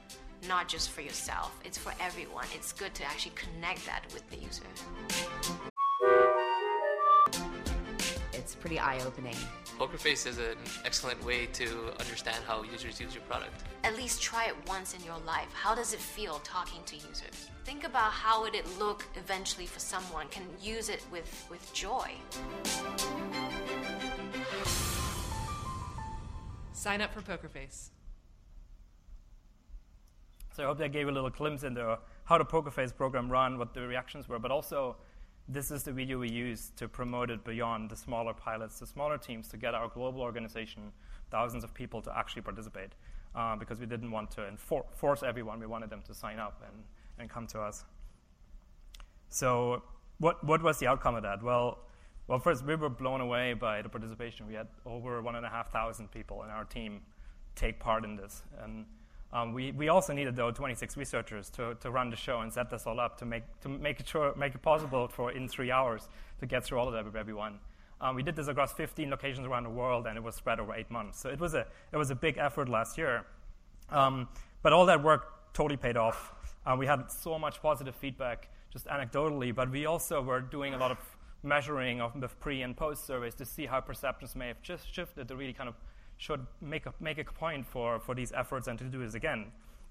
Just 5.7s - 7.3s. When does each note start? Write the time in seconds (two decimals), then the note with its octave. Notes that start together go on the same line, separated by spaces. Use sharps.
5.78 C#6
6.01 F#4 G4 B4 D#5
6.36 A#5
6.60 G#4
6.80 D5 D#5
6.99 D6